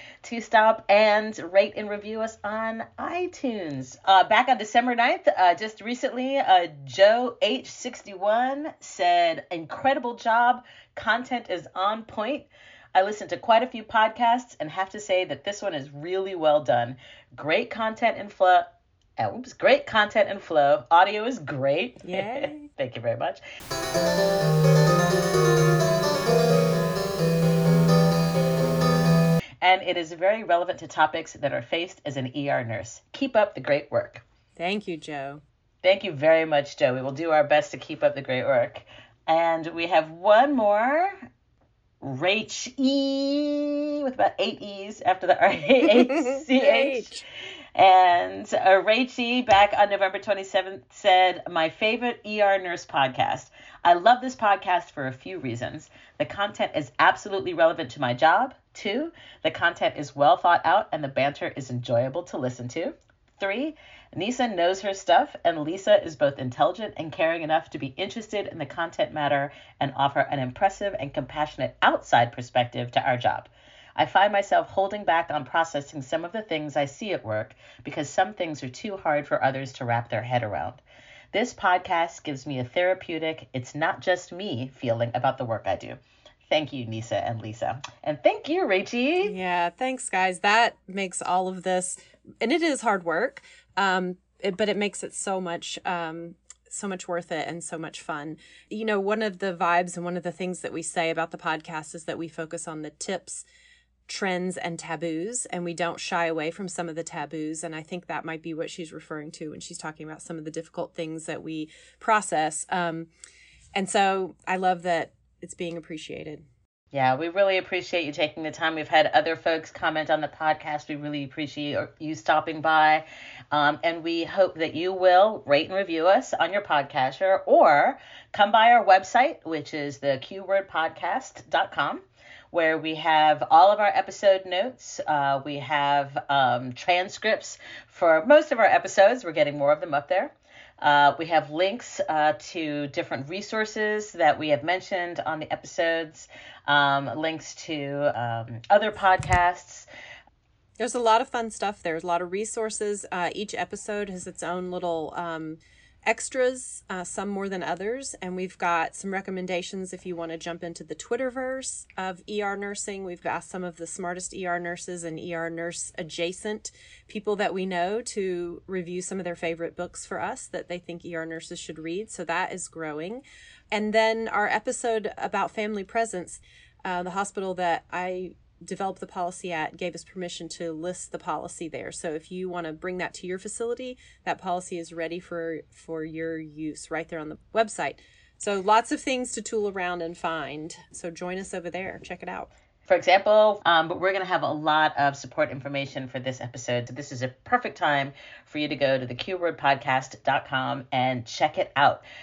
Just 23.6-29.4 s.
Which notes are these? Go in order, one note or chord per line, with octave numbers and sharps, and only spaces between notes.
C3 E4
F#4
F2 E4
D4
G3
D#3
C3 C#4
D4
F2 D#4
F4
G3 F#4
F#4
D#3 F#4
F4
C#3 F4
F#2 E4
G3 D4
C#4
E3 A#3
A#3
C#3
F#2
G3
E3
C3
E2
G3 B3
E3
C3
E2
G3 B3
E3